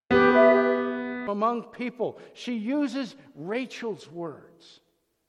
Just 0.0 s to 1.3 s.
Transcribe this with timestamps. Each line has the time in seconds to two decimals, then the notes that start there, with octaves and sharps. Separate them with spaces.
0.11 B3 G4
0.32 B4 E5
0.53 G4